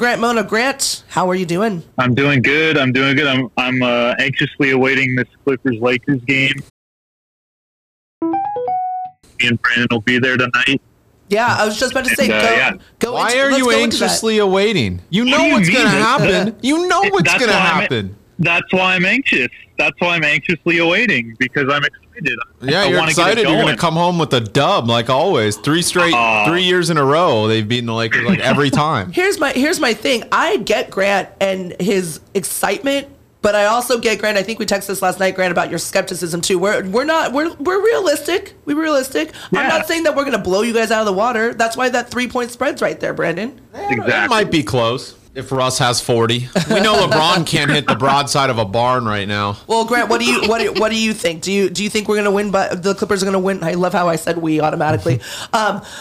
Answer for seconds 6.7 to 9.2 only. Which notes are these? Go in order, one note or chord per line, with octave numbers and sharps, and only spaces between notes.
E4
G5
G#5
B4
F#5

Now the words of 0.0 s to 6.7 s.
Grant Mona. Grant, how are you doing? I'm doing good. I'm doing good. I'm I'm uh, anxiously awaiting this Clippers Lakers game.